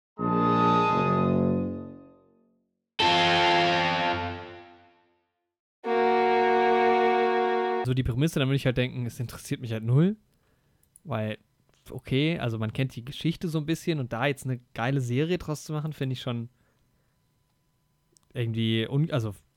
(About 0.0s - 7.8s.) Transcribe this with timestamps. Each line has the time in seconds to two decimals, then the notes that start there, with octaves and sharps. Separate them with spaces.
0.19 A#1 G#3 A5 D#6
0.90 F#1
3.00 F4 A4
5.86 A#3 F#4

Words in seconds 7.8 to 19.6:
so die Prämisse, dann würde ich halt denken, es interessiert mich halt null. Weil, okay, also man kennt die Geschichte so ein bisschen und da jetzt eine geile Serie draus zu machen, finde ich schon irgendwie, also